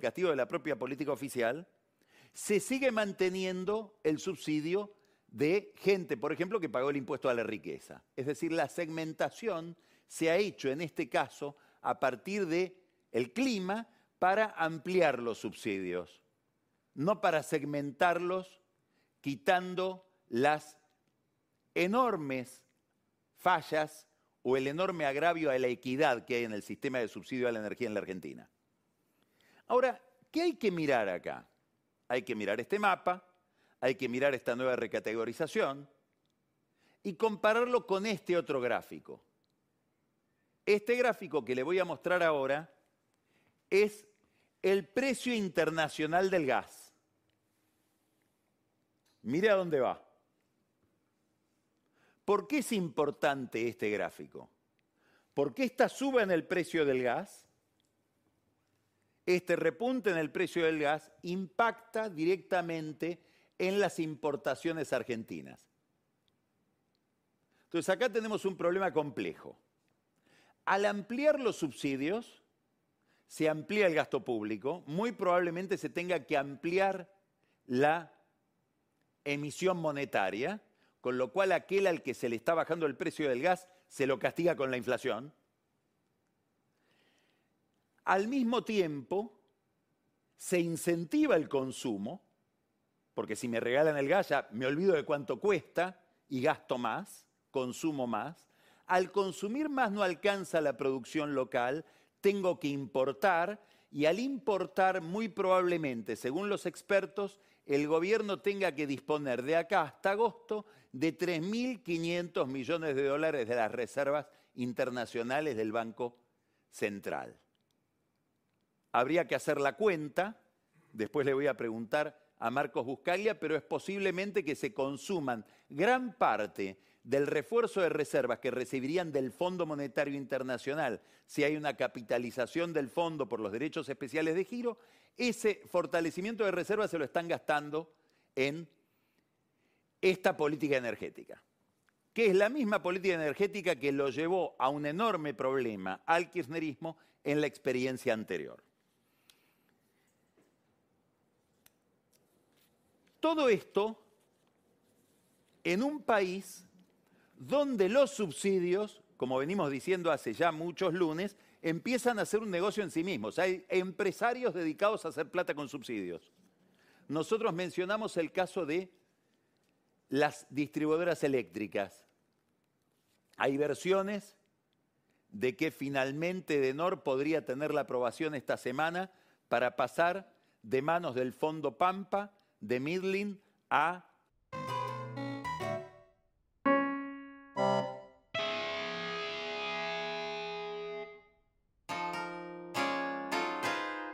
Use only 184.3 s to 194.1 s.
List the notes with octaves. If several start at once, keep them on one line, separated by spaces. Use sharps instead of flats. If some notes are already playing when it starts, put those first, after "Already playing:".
G1 D#3 B3 C5
B2 G4 G#4 B4
A2
C#4
D#2 A#4 B5
A2 D3 D#3 G3 F#4 D#5 E5
C#4
C3 G3 B5
G#4 E5
F3 D#4 A4
A#4
G#3 A#3 C#4 G#4 C#5 D5
F#3 D#4 F4 A4
D#4 F4 G#4 B4 C5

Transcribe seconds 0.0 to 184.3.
castigo de la propia política oficial, se sigue manteniendo el subsidio de gente, por ejemplo, que pagó el impuesto a la riqueza. Es decir, la segmentación se ha hecho en este caso a partir de el clima para ampliar los subsidios, no para segmentarlos quitando las enormes fallas o el enorme agravio a la equidad que hay en el sistema de subsidio a la energía en la Argentina. Ahora, ¿qué hay que mirar acá? Hay que mirar este mapa, hay que mirar esta nueva recategorización y compararlo con este otro gráfico. Este gráfico que le voy a mostrar ahora es el precio internacional del gas. Mire a dónde va. ¿Por qué es importante este gráfico? Porque esta suba en el precio del gas, este repunte en el precio del gas, impacta directamente en las importaciones argentinas. Entonces acá tenemos un problema complejo. Al ampliar los subsidios, se amplía el gasto público, muy probablemente se tenga que ampliar la emisión monetaria, con lo cual aquel al que se le está bajando el precio del gas se lo castiga con la inflación. Al mismo tiempo, se incentiva el consumo, porque si me regalan el gas ya me olvido de cuánto cuesta y gasto más, consumo más. Al consumir más no alcanza la producción local, tengo que importar y al importar muy probablemente, según los expertos, el gobierno tenga que disponer de acá hasta agosto de 3.500 millones de dólares de las reservas internacionales del Banco Central. Habría que hacer la cuenta, después le voy a preguntar a Marcos Buscaglia, pero es posiblemente que se consuman gran parte del refuerzo de reservas que recibirían del Fondo Monetario Internacional si hay una capitalización del fondo por los derechos especiales de giro, ese fortalecimiento de reservas se lo están gastando en esta política energética, que es la misma política energética que lo llevó a un enorme problema al kirchnerismo en la experiencia anterior. Todo esto en un país donde los subsidios, como venimos diciendo hace ya muchos lunes, empiezan a hacer un negocio en sí mismos. Hay empresarios dedicados a hacer plata con subsidios. Nosotros mencionamos el caso de las distribuidoras eléctricas. Hay versiones de que finalmente Denor podría tener la aprobación esta semana para pasar de manos del Fondo Pampa, de Midlin, a